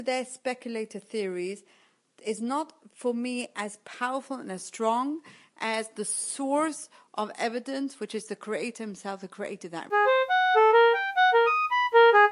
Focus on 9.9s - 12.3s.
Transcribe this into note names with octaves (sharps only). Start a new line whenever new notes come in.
G#4
C5
F#5
A4
A#4
G5
F#5
A#4
D#6
B5
A#4
G#4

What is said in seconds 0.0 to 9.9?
their speculative theories, is not for me as powerful and as strong as the source of evidence, which is the creator himself who created that